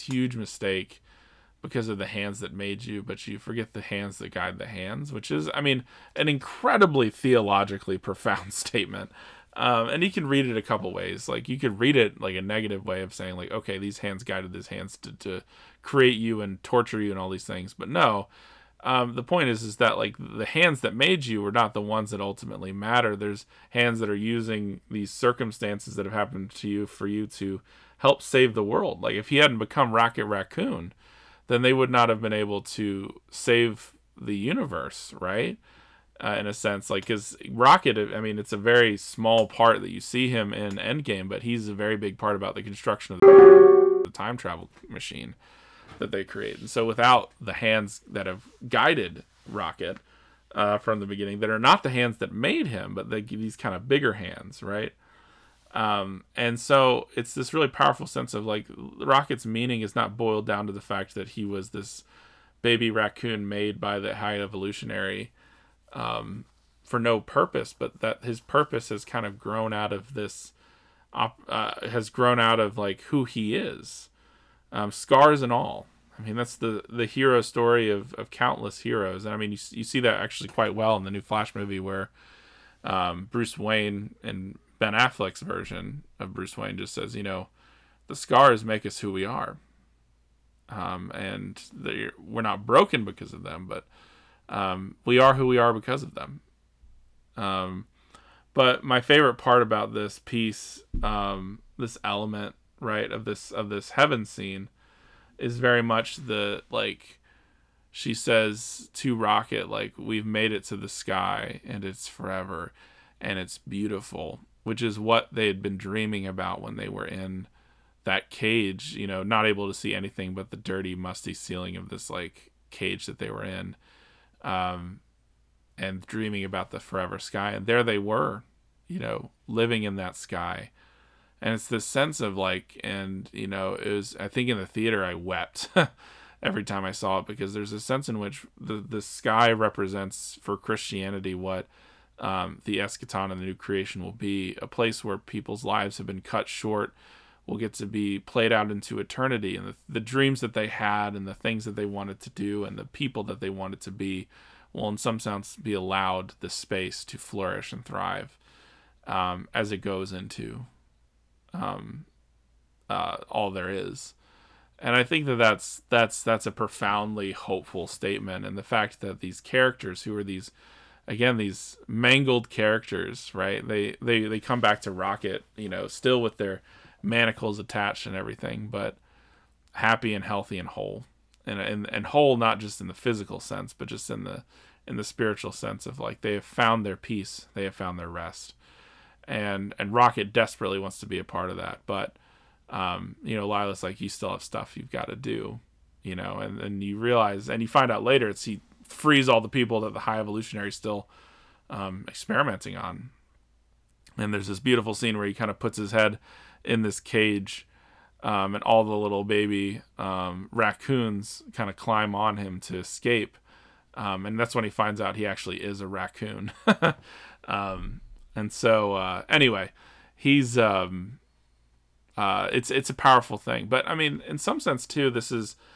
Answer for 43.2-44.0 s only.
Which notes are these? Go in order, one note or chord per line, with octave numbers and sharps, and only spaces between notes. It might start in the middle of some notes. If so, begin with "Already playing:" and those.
G4
C#5
G4
F#4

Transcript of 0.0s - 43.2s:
huge mistake because of the hands that made you, but you forget the hands that guide the hands, which is, I mean, an incredibly theologically profound statement. Um, and you can read it a couple ways. Like you could read it like a negative way of saying like, okay, these hands guided these hands to, to create you and torture you and all these things. But no, um, the point is is that like the hands that made you were not the ones that ultimately matter. There's hands that are using these circumstances that have happened to you for you to help save the world. Like if he hadn't become Rocket Raccoon, then they would not have been able to save the universe, right? Uh, in a sense, like because Rocket, I mean, it's a very small part that you see him in Endgame, but he's a very big part about the construction of